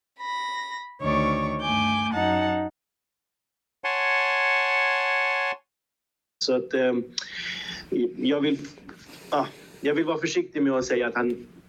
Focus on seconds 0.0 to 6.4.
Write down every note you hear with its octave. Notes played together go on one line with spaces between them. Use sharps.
B5 A#6
D2 D#3 C#5 D5 C#6
G2 A3 G#5 D6 G6
F#2 D#4 F#5 A5 A#5
C#5 F#5 G#5 A5 C6